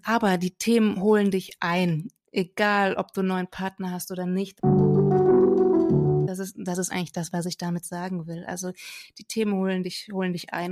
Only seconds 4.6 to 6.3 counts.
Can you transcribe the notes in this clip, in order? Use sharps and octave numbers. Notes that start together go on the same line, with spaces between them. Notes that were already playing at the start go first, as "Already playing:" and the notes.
G2 D3 A3 F#4
A4
G4
F#4
A2 G3 B3 F#4
G4
F#4
E4
D2 D3 A3
F#4